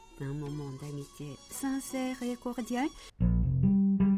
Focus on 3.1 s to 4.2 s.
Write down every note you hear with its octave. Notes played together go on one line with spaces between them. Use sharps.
A#1
F1
G3
G3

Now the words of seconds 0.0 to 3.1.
d'un moment d'amitié sincère et cordial,